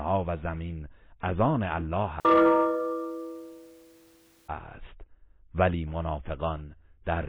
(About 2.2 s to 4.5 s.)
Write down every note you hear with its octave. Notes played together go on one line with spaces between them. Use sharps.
E4 B4 D#5 D6